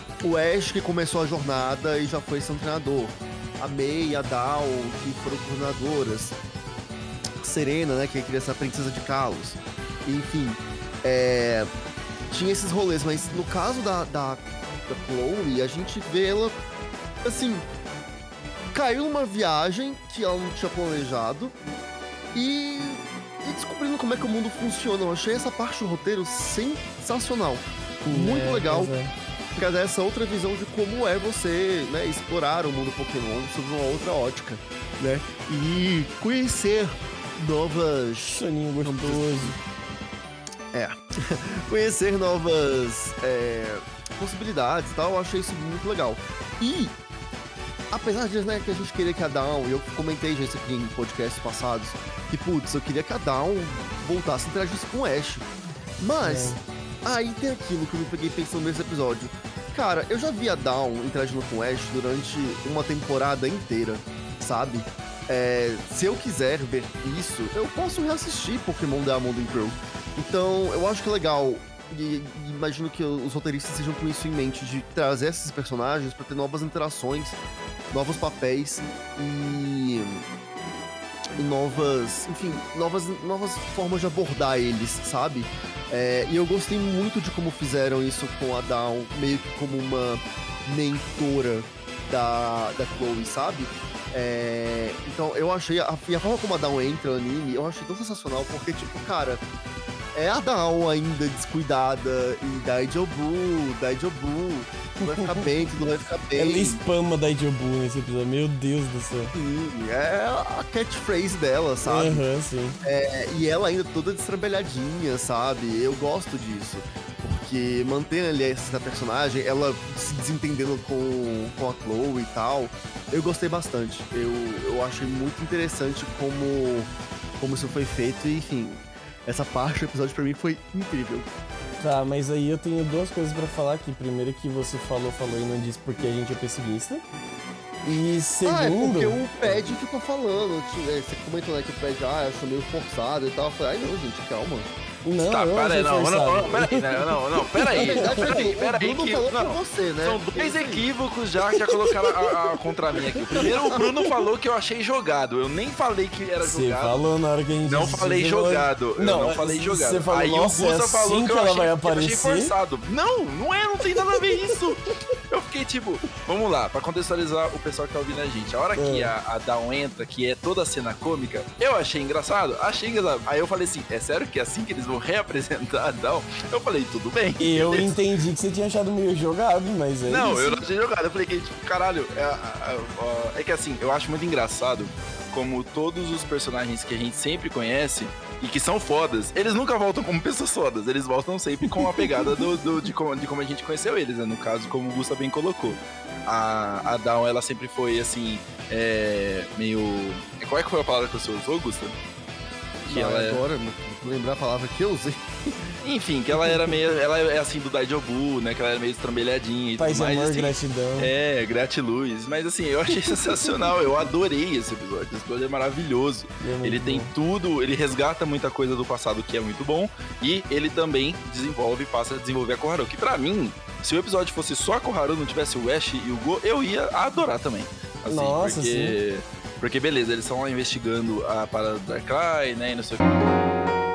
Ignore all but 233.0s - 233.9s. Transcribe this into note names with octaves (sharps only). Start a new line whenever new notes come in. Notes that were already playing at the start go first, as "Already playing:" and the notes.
Already playing: F#2 F3 C4 C#4 D#4 F4
G#4
F#4 A#4
F#4 A#4